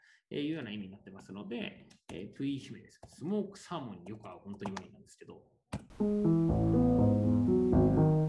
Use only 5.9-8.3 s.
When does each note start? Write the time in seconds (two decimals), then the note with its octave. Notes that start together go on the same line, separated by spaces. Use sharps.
6.00 G#3
6.24 E3
6.49 A1
6.73 B3
6.98 G#2
7.23 E2
7.48 F#3
7.72 G#1
7.97 D#3